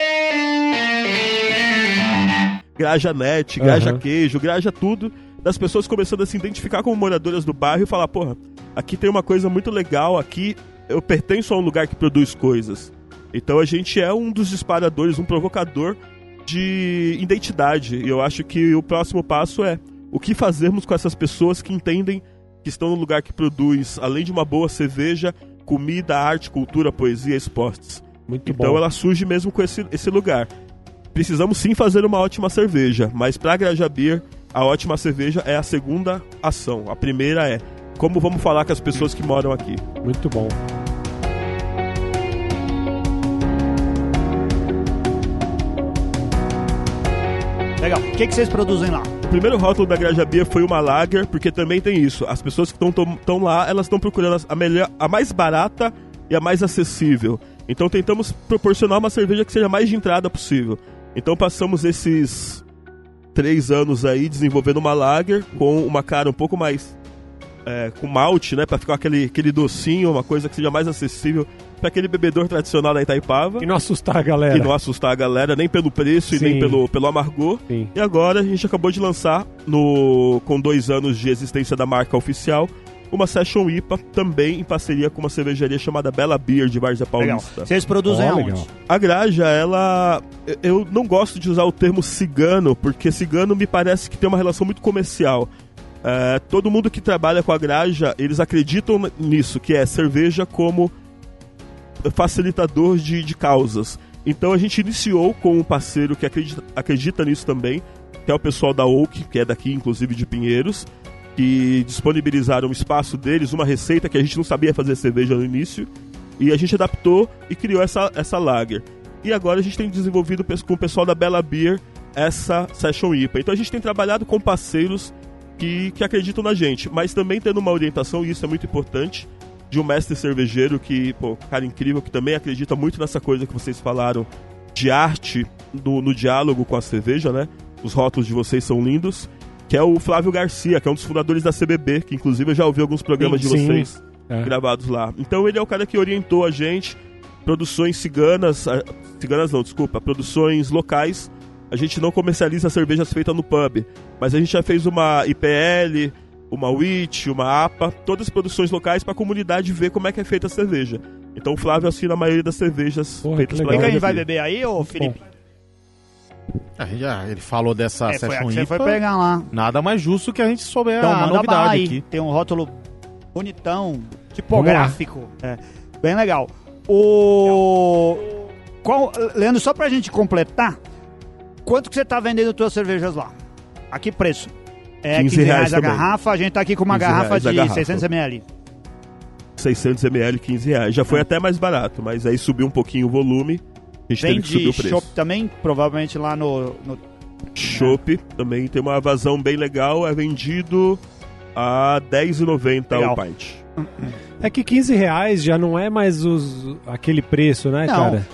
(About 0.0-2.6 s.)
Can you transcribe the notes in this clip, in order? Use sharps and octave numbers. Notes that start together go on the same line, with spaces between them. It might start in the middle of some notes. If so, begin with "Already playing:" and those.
Already playing: D#4
D4
A#3
G3
A3
A3
A#3
A3
G3
A2
G2
G2